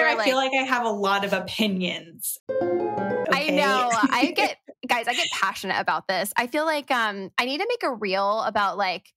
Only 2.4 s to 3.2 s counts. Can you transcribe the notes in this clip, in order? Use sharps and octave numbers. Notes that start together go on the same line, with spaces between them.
C5
F4
G#4
G3
B4